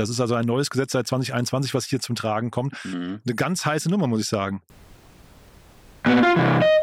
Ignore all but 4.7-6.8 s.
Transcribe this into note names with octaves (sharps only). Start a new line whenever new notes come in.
A#2 B3
F4
C3 E3
D#5